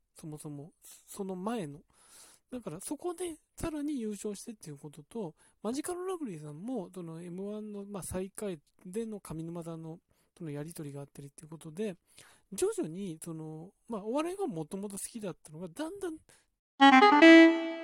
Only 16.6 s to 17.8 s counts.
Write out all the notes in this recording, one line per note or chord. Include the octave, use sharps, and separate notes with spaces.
C#4
C4
G#4
D4
E4